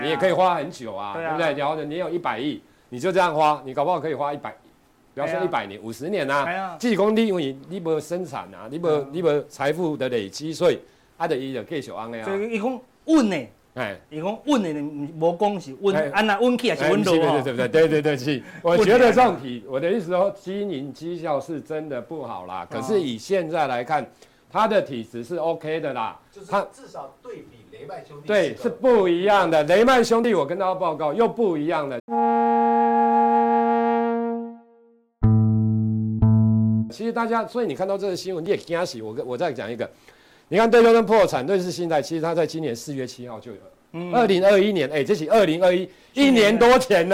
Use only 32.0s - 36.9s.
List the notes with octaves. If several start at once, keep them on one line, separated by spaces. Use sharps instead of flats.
A#3 G#5
A2
A2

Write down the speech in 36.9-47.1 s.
其实大家，所以你看到这个新闻你也惊喜。我跟我再讲一个，你看对方破产，瑞士信贷其实他在今年四月七号就有了，二零二一年，哎、欸，这是二零二一一年多前呢。